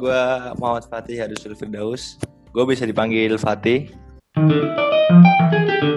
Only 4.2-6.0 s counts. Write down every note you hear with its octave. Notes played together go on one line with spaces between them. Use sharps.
D#3
D3
E4
D5
D#5
F3
G5
E3
G#4
G4
D3